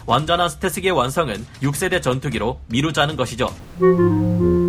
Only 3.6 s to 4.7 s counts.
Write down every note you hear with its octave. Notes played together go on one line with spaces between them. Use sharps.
F3
F#4
G#2 F4
D#4
F3
E2 F4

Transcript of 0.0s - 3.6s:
완전한 스텔스기의 완성은 6세대 전투기로 미루자는 것이죠.